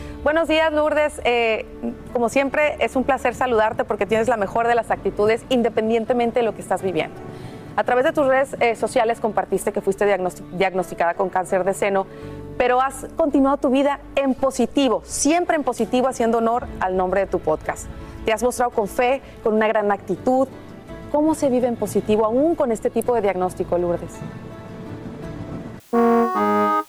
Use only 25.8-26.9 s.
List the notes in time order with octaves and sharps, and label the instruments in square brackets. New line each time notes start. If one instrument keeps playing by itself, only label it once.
[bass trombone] A#3 [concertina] F#4
[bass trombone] G#3 [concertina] D#4 G#4